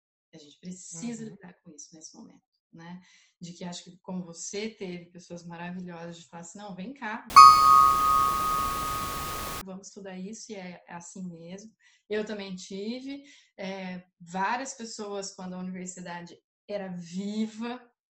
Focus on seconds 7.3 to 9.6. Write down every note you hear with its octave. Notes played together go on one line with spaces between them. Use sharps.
C#6 D#6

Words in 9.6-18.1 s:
vamos estudar isso e é, é assim mesmo. Eu também tive é, várias pessoas quando a universidade era viva